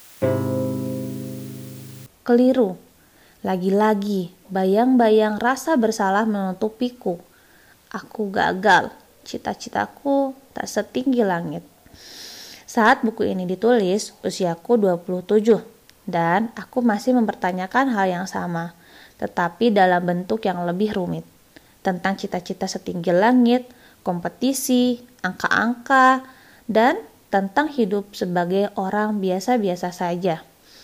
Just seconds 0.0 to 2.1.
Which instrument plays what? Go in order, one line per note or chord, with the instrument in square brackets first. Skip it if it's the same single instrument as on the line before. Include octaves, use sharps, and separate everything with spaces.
[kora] G#2 C3 E4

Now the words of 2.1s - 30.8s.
keliru. Lagi-lagi, bayang-bayang rasa bersalah menutupiku. Aku gagal, cita-citaku tak setinggi langit. Saat buku ini ditulis, usiaku 27 dan aku masih mempertanyakan hal yang sama, tetapi dalam bentuk yang lebih rumit. Tentang cita-cita setinggi langit, kompetisi, angka-angka, dan tentang hidup sebagai orang biasa-biasa saja.